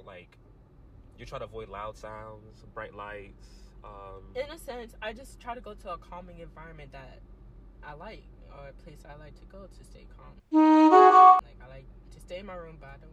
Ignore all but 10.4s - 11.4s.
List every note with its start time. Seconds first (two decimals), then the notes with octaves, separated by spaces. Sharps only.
10.53 D#4
10.91 F#4 G#4 C#6
11.11 F#5 C#6 D6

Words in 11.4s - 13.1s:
Like I like to stay in my room, but I don't